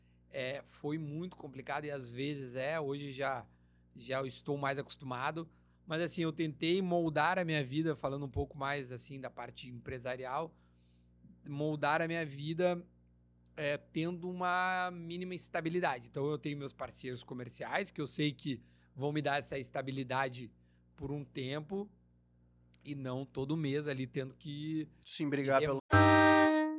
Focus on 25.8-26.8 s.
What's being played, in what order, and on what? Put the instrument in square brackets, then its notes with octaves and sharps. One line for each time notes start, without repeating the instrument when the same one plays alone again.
[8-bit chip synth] G2 E6 G6 [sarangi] D#4 [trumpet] G4